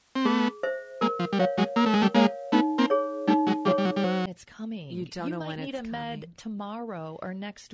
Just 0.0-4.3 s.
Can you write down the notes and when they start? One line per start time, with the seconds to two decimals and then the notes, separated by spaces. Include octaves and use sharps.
0.16 C4
0.25 A3 B3 G#4
0.63 C5 E5
1.01 G#3 A#3 A#4
1.19 F3
1.33 G3
1.39 F#3 C#5 F5
1.58 F#3 G#3
1.76 A#3 A#4
1.86 A3
1.94 G#3
2.02 G3 A3
2.14 G#3 A#3 C#5 F5
2.52 A3 B3 D#4
2.78 A#3 C4
2.90 G#4 C#5
3.28 G3 A3 D#4
3.47 F#3 G#3
3.65 F3 G3 G#4 C#5
3.78 G3
3.85 F#3
3.97 G3
4.04 F#3 C5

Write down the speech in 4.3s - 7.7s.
it's coming. You don't know when you might need a med tomorrow or next